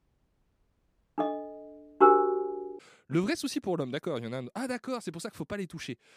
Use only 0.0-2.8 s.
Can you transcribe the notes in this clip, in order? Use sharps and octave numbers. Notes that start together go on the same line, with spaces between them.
D4 A4 D#5
D4 F#4 G4 A#4 C5 G#5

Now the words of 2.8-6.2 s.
Le vrai souci pour l'homme, d'accord, il y en a un. Ah d'accord, c'est pour ça qu'il faut pas les toucher.